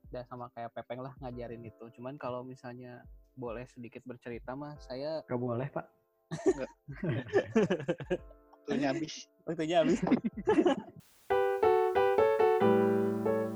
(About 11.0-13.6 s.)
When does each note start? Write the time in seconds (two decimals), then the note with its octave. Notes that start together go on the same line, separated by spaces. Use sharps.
11.30 G4 B4
11.63 F#4 A4
11.95 G4 B4
12.18 A4 C#5
12.39 F#4 A4
12.60 A2 G3 G4 B4
13.25 A4 C#5